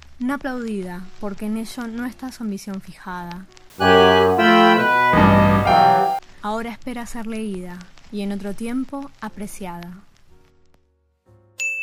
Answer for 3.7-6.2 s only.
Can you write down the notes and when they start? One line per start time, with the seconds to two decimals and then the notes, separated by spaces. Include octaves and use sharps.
3.80 F#2 G4 G#5 F#6
4.39 F3 A3 F4 G5 B5 E6
4.78 B2 B4
5.13 A1 G2 D#5
5.65 E3 F#3 G3 F5 G5